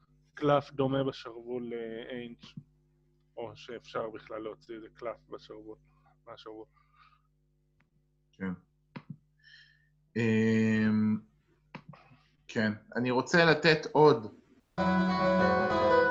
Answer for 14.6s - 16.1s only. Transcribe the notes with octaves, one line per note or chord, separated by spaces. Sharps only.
F#3 E4
E4
F#4
F#3
E4
G#2 F#4
G#2
E4 G#4
G#2
B4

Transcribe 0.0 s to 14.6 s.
קלף דומה בשרוול לאיינג', או שאפשר בכלל להוציא איזה קלף בשרוול, מהשרוול. כן. כן, אני רוצה לתת עוד